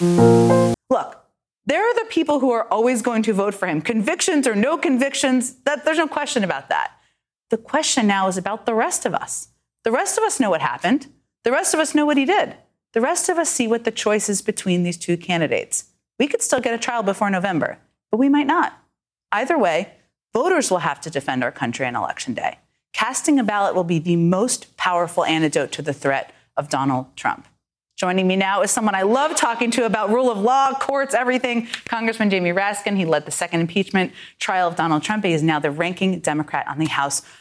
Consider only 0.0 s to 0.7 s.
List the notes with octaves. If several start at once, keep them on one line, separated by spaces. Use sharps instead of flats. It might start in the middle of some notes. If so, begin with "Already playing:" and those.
Already playing: F3
A#2 A#4
C5